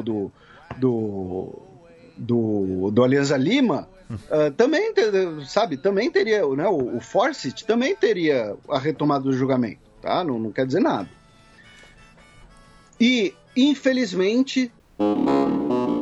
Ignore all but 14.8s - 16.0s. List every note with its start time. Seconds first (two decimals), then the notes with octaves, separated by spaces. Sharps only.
15.00 G#2
15.15 D1
15.26 C#2
15.45 D#1
15.58 D2
15.70 B2
15.87 A#1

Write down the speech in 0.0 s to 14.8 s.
do do, do, do Alianza Lima, uh, também, sabe, também teria, né, o, o Forsyth também teria a retomada do julgamento, tá? Não, não quer dizer nada. E, infelizmente,